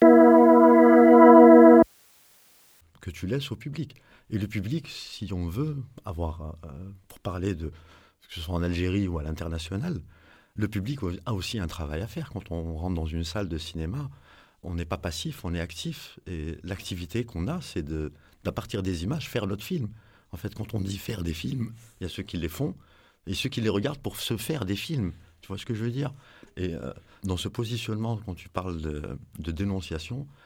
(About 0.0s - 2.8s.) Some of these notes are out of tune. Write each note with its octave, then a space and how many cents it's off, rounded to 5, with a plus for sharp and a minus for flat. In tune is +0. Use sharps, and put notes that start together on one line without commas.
A#3 +45 E4 +0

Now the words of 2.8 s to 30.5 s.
que tu laisses au public. Et le public, si on veut avoir, euh, pour parler de, que ce soit en Algérie ou à l'international, le public a aussi un travail à faire. Quand on rentre dans une salle de cinéma, on n'est pas passif, on est actif. Et l'activité qu'on a, c'est de, d'à partir des images, faire notre film. En fait, quand on dit faire des films, il y a ceux qui les font et ceux qui les regardent pour se faire des films. Tu vois ce que je veux dire? Et euh, dans ce positionnement, quand tu parles de, dénonciation,